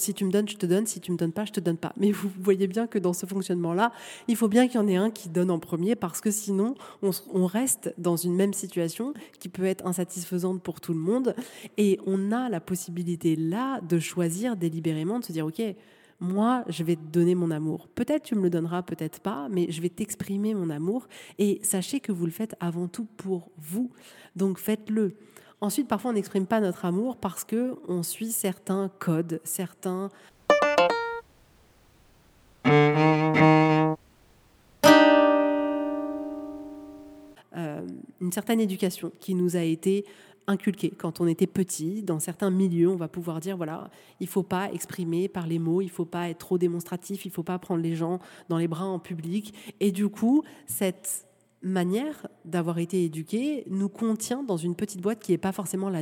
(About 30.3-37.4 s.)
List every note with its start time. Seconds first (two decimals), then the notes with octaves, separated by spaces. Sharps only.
30.50 D5
30.62 D4
30.78 F3
30.90 A#4
32.65 D3
32.97 D#3
33.34 D#3
34.84 D4 D#4 G4